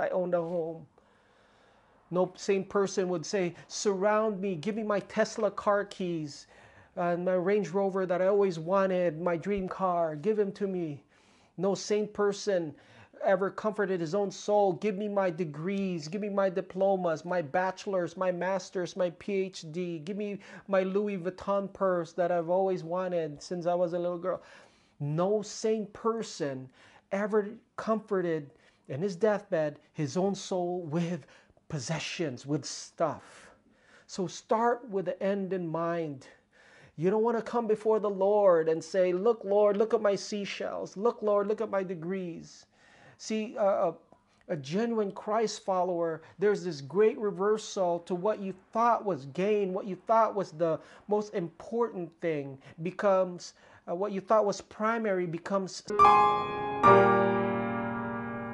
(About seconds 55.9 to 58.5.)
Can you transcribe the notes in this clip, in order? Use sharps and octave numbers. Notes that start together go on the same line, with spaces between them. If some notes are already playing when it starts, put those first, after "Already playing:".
Already playing: G#3
D6
G#5 C6
A#2 G3 A#3 A#5 D6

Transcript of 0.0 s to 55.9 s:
I owned a home. No sane person would say, Surround me, give me my Tesla car keys, and my Range Rover that I always wanted, my dream car, give him to me. No sane person ever comforted his own soul. Give me my degrees, give me my diplomas, my bachelor's, my master's, my PhD. Give me my Louis Vuitton purse that I've always wanted since I was a little girl. No sane person ever comforted in his deathbed his own soul with possessions, with stuff. So start with the end in mind. You don't want to come before the Lord and say, Look, Lord, look at my seashells. Look, Lord, look at my degrees. See, uh, a genuine Christ follower, there's this great reversal to what you thought was gain, what you thought was the most important thing becomes uh, what you thought was primary becomes